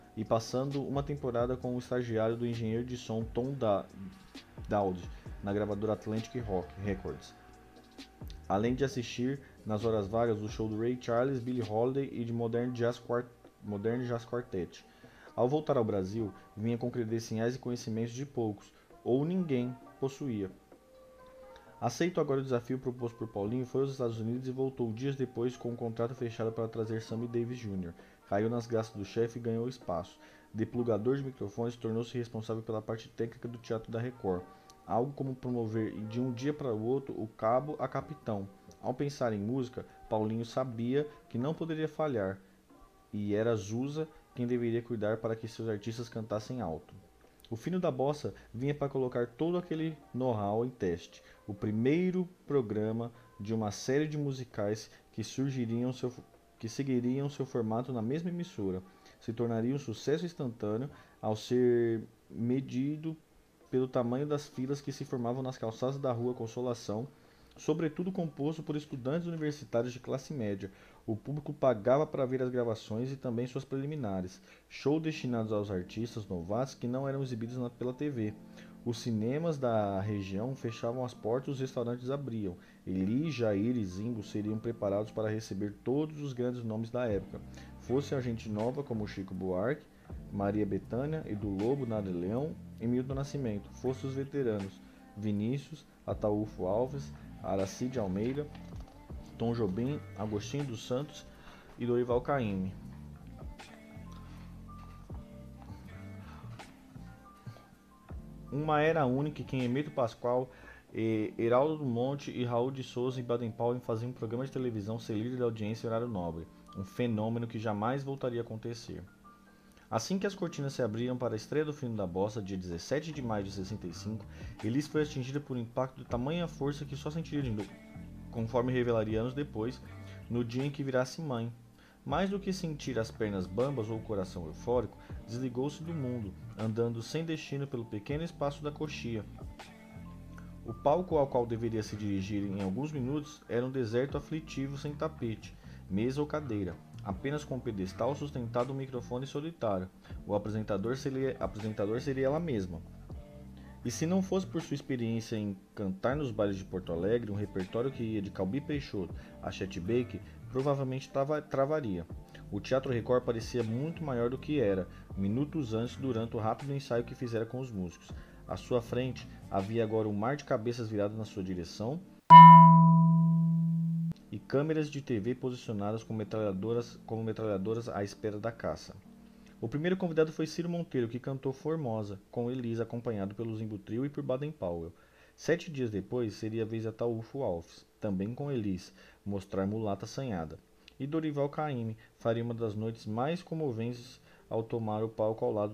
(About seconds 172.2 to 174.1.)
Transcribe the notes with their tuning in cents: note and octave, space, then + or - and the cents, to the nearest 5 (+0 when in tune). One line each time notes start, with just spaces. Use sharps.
E3 +0 B5 +0